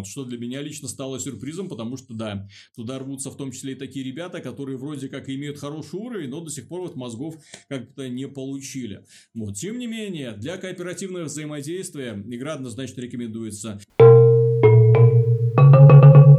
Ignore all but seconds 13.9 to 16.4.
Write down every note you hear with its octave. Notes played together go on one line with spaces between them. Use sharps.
B2
A#2
B2
C#3
D3
C#3
D3
C#3